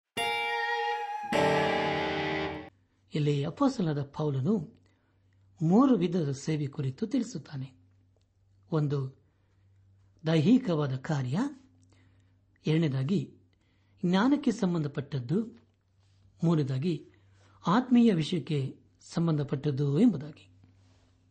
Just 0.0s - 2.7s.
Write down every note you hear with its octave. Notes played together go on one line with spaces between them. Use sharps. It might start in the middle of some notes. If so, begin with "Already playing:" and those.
A#4 F5 G#5
F#2 D3 D#4 G4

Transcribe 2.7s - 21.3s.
ಇಲ್ಲಿ ಅಪಸಲದ ಪೌಲನು ಮೂರು ವಿಧದ ಸೇವೆ ಕುರಿತು ತಿಳಿಸುತ್ತಾನೆ. ಒಂದು, ದೈಹಿಕವಾದ ಕಾರ್ಯ. ಎರಡನೇದಾಗಿ, ಜ್ಞಾನಕ್ಕೆ ಸಂಬಂಧಪಟ್ಟದ್ದು. ಮೂರನೇದಾಗಿ, ಆತ್ಮೀಯ ವಿಷಯಕ್ಕೆ ಸಂಬಂಧಪಟ್ಟದ್ದು ಎಂಬುದಾಗಿ.